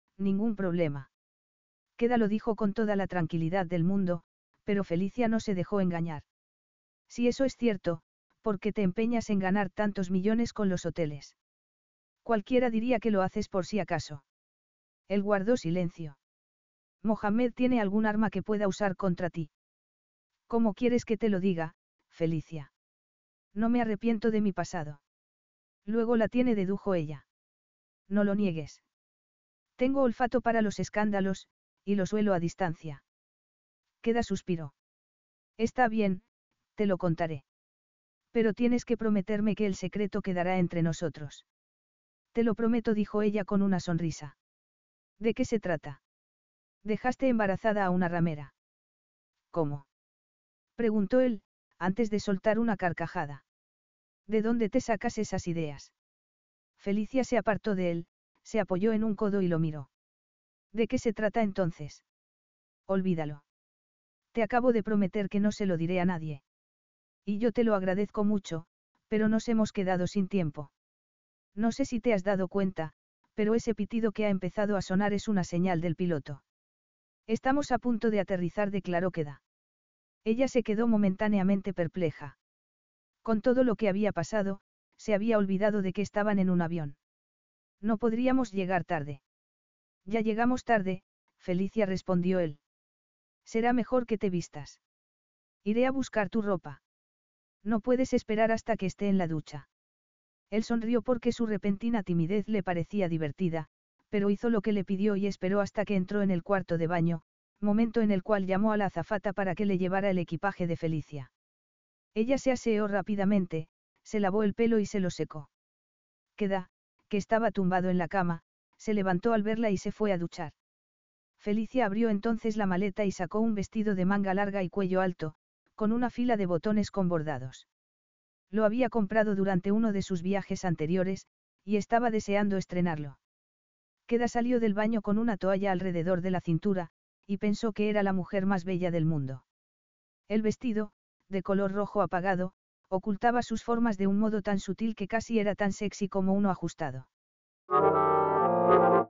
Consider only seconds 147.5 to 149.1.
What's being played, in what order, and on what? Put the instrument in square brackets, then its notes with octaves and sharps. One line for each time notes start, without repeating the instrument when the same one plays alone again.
[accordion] F#2 D#3 G3 F#4 G#4
G4 A4
G4 A4
A2 F3 A#3
F#4 G#4
F4 G4
F4 G4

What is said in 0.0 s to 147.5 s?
ningún problema. Queda lo dijo con toda la tranquilidad del mundo, pero Felicia no se dejó engañar. Si eso es cierto, ¿por qué te empeñas en ganar tantos millones con los hoteles? Cualquiera diría que lo haces por si acaso. Él guardó silencio. Mohamed tiene algún arma que pueda usar contra ti. ¿Cómo quieres que te lo diga, Felicia? No me arrepiento de mi pasado. Luego la tiene, dedujo ella. No lo niegues. Tengo olfato para los escándalos, y lo suelo a distancia. Queda suspiro. Está bien, te lo contaré. Pero tienes que prometerme que el secreto quedará entre nosotros. Te lo prometo, dijo ella con una sonrisa. ¿De qué se trata? Dejaste embarazada a una ramera. ¿Cómo? preguntó él, antes de soltar una carcajada. ¿De dónde te sacas esas ideas? Felicia se apartó de él, se apoyó en un codo y lo miró. ¿De qué se trata entonces? Olvídalo. Te acabo de prometer que no se lo diré a nadie. Y yo te lo agradezco mucho, pero nos hemos quedado sin tiempo. No sé si te has dado cuenta, pero ese pitido que ha empezado a sonar es una señal del piloto. Estamos a punto de aterrizar, declaró Queda. Ella se quedó momentáneamente perpleja. Con todo lo que había pasado, se había olvidado de que estaban en un avión. No podríamos llegar tarde. Ya llegamos tarde, Felicia respondió él. Será mejor que te vistas. Iré a buscar tu ropa. No puedes esperar hasta que esté en la ducha. Él sonrió porque su repentina timidez le parecía divertida, pero hizo lo que le pidió y esperó hasta que entró en el cuarto de baño, momento en el cual llamó a la azafata para que le llevara el equipaje de Felicia. Ella se aseó rápidamente, se lavó el pelo y se lo secó. Queda, que estaba tumbado en la cama, se levantó al verla y se fue a duchar. Felicia abrió entonces la maleta y sacó un vestido de manga larga y cuello alto, con una fila de botones con bordados. Lo había comprado durante uno de sus viajes anteriores, y estaba deseando estrenarlo. Queda salió del baño con una toalla alrededor de la cintura, y pensó que era la mujer más bella del mundo. El vestido, de color rojo apagado, ocultaba sus formas de un modo tan sutil que casi era tan sexy como uno ajustado.